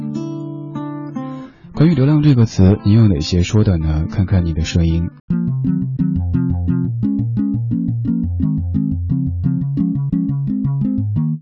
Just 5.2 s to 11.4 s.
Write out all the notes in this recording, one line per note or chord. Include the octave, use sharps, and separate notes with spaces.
F3 A#3
C3
D#3 F#3 C4
C3
D#3 F#3 C4
F2
C3 F3 C4
F2
C3 F3 C4
A#2
G#3 C#4
A#2
G#3 C#4
A#2
F3 A#3 C#4
A#2
F3 A#3 C#4
F2
D#3 G#3 C4
F2
D#3 G#3 C4
F2
C#3 F3 C4
F2
C#3 F3 C4
C#3
F3 G#3 C#4
C#3
F3 G#3 C#4
C#3
G#3 C4
C#3
G#3 C4
G#2
D#3 A#3